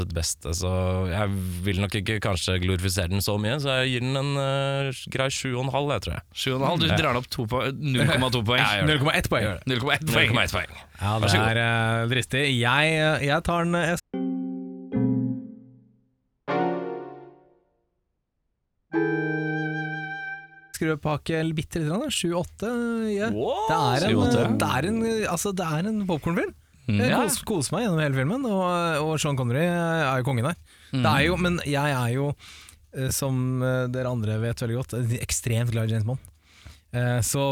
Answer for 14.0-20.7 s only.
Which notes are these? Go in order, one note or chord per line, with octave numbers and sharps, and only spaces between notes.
F#3 C4 G4
B2 G3 A3 C4 G#4
C#3 F3 D4 F4 F#4 A#4
D#3 E4 G#4 A4 G5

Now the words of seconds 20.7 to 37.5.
skrur opp hakket bitte lite grann, 7-8. ja. Det er en, 7-8. det er en, altså, en popkornfilm. Jeg ja. koser, kos meg gjennom hele filmen, og, og Sean Connery er jo kongen her. Det er jo, men jeg er jo, eh, som eh, dere andre vet veldig godt, ekstremt glad i James Bond. Eh, Så,